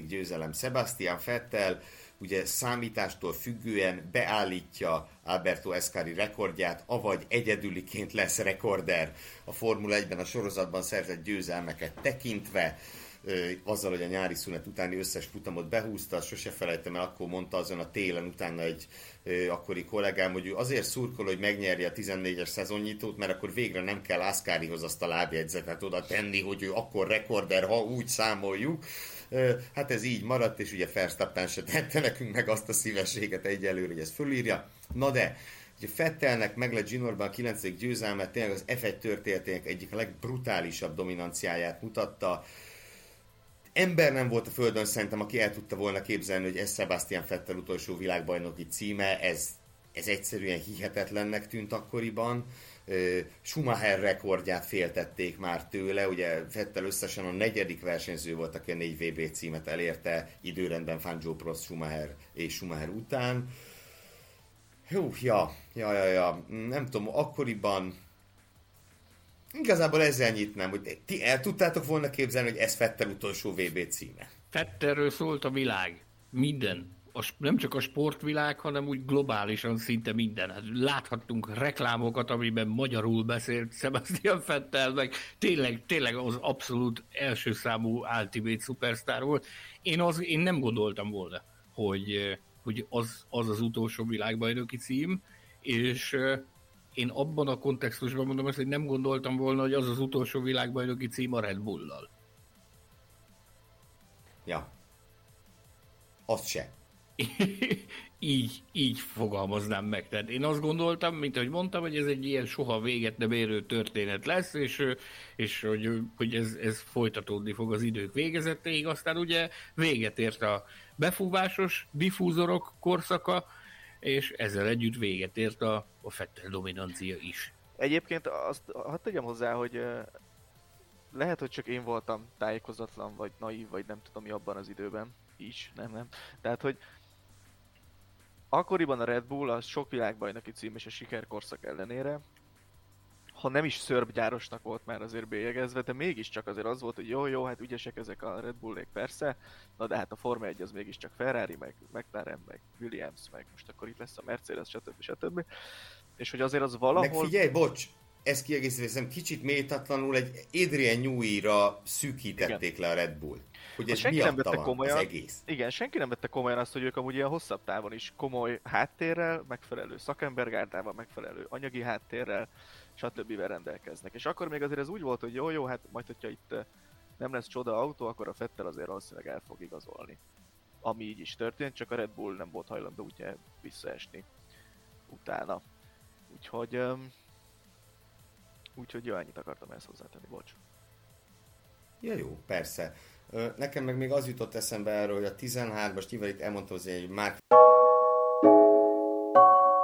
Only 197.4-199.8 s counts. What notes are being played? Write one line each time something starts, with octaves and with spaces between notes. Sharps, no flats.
B4 D#5 G#5 C#6
D#4 G#4 C#5 E5 G#5
C#5 F#5 C#6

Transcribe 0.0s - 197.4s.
győzelem, Sebastian Fettel, ugye számítástól függően beállítja Alberto Escari rekordját, avagy egyedüliként lesz rekorder a Formula 1-ben a sorozatban szerzett győzelmeket tekintve. Azzal, hogy a nyári szünet utáni összes futamot behúzta, sose felejtem el, akkor mondta azon a télen utána egy akkori kollégám, hogy ő azért szurkol, hogy megnyerje a 14-es szezonnyitót, mert akkor végre nem kell Ászkárihoz azt a lábjegyzetet oda tenni, hogy ő akkor rekorder, ha úgy számoljuk. Hát ez így maradt, és ugye Verstappen se tette nekünk meg azt a szívességet egyelőre, hogy ezt fölírja. Na de, Ugye Fettelnek meg lett Ginorban a 9. győzelmet, tényleg az F1 történetének egyik legbrutálisabb dominanciáját mutatta. Ember nem volt a Földön szerintem, aki el tudta volna képzelni, hogy ez Sebastian Fettel utolsó világbajnoki címe, ez, ez egyszerűen hihetetlennek tűnt akkoriban. Schumacher rekordját féltették már tőle, ugye Fettel összesen a negyedik versenyző volt, aki a négy VB címet elérte, időrendben Fangio Prost, Schumacher és Schumacher után. Hú, ja, ja, ja, ja, nem tudom, akkoriban Igazából ezzel nyitnám, hogy ti el tudtátok volna képzelni, hogy ez Fettel utolsó VB címe? Fettelről szólt a világ. Minden. A, nem csak a sportvilág, hanem úgy globálisan szinte minden. Hát láthattunk reklámokat, amiben magyarul beszélt Sebastian Fettel, meg tényleg, tényleg az abszolút első számú Ultimate Superstar volt. Én, az, én nem gondoltam volna, hogy, hogy az, az az utolsó világbajnoki cím, és én abban a kontextusban mondom ezt, hogy nem gondoltam volna, hogy az az utolsó világbajnoki cím a Red Bull-lal. Ja. Azt se. így, így fogalmaznám meg. Tehát én azt gondoltam, mint ahogy mondtam, hogy ez egy ilyen soha véget nem érő történet lesz, és, és hogy, hogy ez, ez folytatódni fog az idők végezetéig. Aztán ugye véget ért a befúvásos diffúzorok korszaka, és ezzel együtt véget ért a, a Fettel dominancia is. Egyébként azt hadd tegyem hozzá, hogy lehet, hogy csak én voltam tájékozatlan, vagy naív, vagy nem tudom mi abban az időben is, nem, nem. Tehát, hogy akkoriban a Red Bull az sok világbajnoki cím és a sikerkorszak ellenére ha nem is szörb gyárosnak volt már azért bélyegezve, de mégiscsak azért az volt, hogy jó, jó, hát ügyesek ezek a Red Bullék persze, na de hát a Forma 1 az mégiscsak Ferrari, meg McLaren, meg Williams, meg most akkor itt lesz a Mercedes, stb. stb. És hogy azért az valahol... Meg figyelj, bocs, ezt kiegészítem, kicsit méltatlanul egy Adrian Newey-ra szűkítették igen. le a Red Bull. Hogy ez senki nem vette komolyan, az egész. Igen, senki nem vette komolyan azt, hogy ők amúgy ilyen hosszabb távon is komoly háttérrel, megfelelő szakembergárdával, megfelelő anyagi háttérrel, stb. rendelkeznek. És akkor még azért ez úgy volt, hogy jó, jó, hát majd, hogyha itt nem lesz csoda autó, akkor a Fettel azért valószínűleg el fog igazolni. Ami így is történt, csak a Red Bull nem volt hajlandó ugye visszaesni utána. Úgyhogy, úgyhogy jó, ennyit akartam ezt hozzátenni, bocs. Ja, jó, persze. Nekem meg még az jutott eszembe erről, hogy a 13-as, nyilván itt elmondtam, hogy Mark